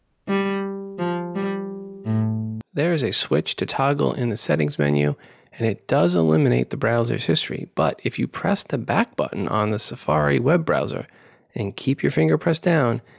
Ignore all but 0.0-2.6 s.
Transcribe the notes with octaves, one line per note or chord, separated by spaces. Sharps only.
G3
F3
G3
A2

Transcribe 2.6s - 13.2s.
There is a switch to toggle in the settings menu, and it does eliminate the browser's history. But if you press the back button on the Safari web browser and keep your finger pressed down,